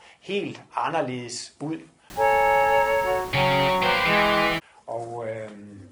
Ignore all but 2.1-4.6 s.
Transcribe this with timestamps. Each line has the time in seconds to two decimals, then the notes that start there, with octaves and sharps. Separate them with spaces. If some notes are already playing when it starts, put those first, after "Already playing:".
2.17 A4 C#5 G#5 A#5
3.05 F#4
3.34 C#3 F#3 C#4 G5
3.83 A#3 B4 C5 G5 D6
4.06 E3 G#3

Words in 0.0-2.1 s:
helt anderledes ud